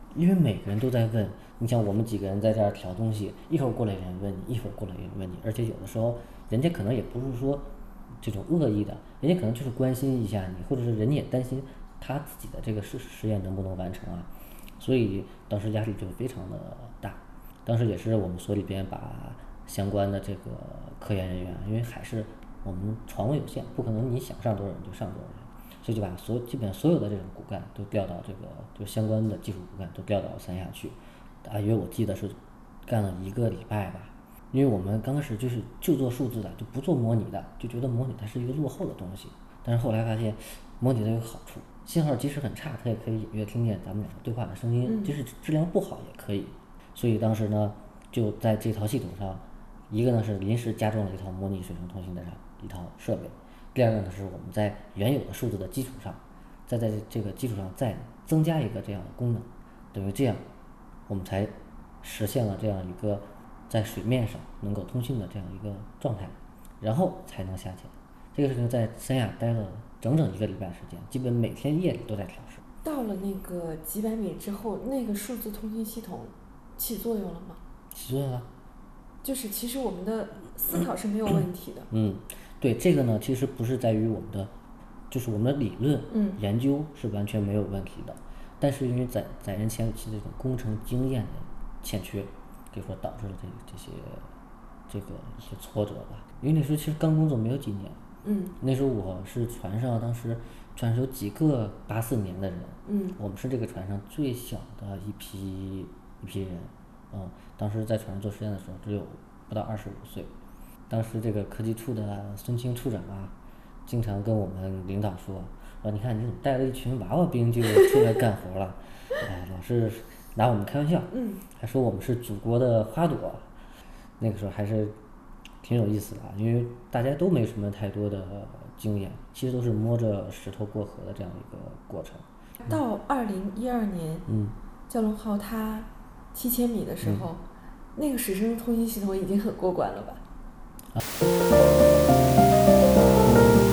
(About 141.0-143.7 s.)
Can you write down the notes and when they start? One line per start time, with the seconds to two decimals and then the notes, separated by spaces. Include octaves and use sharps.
141.21 F3 A#4
141.40 A#4
141.50 D2 D5
141.60 C5
141.80 D2 D5
141.94 D5
142.08 C3 F5
142.38 G3 F5
142.52 D#5
142.67 C2 D5
142.82 C5
142.96 C2 A#4
143.17 A4
143.26 A#2
143.36 A#4
143.55 G3